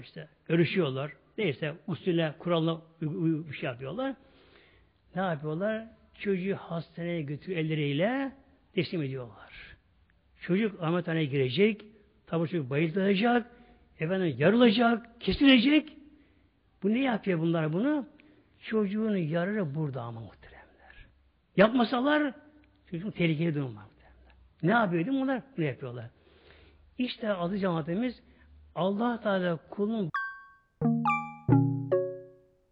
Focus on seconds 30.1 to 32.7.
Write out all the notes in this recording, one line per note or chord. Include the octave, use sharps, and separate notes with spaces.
C#6 G6
D#3 A#3
G#5 D6 D7
B2 D#3 C#4
F#4 C#5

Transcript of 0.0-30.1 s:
işte. Görüşüyorlar. Neyse usulüne, kuralına bir şey yapıyorlar. Ne yapıyorlar? Çocuğu hastaneye götür elleriyle teslim ediyorlar. Çocuk ameliyathaneye girecek. Tabi çocuk bayılacak. Efendim yarılacak, kesilecek. Bu ne yapıyor bunlar bunu? Çocuğun yararı burada ama muhteremler. Yapmasalar çocuğun tehlikeli durum var. Ne yapıyor değil mi bunlar? Ne yapıyorlar? İşte adı cemaatimiz Allah Teala kulun